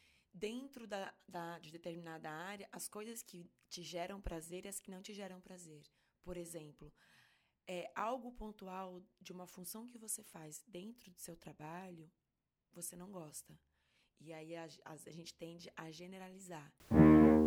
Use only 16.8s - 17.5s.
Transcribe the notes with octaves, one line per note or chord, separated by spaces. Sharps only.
D#2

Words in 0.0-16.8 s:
dentro da, da, de determinada área, as coisas que te geram prazer e as que não te geram prazer. Por exemplo, é, algo pontual de uma função que você faz dentro do seu trabalho, você não gosta. E aí a, a, a gente tende a generalizar.